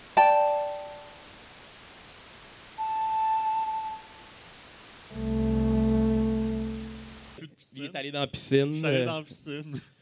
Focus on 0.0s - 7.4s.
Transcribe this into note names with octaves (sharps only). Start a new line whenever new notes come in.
D5 G5 A5
A5
C2 A3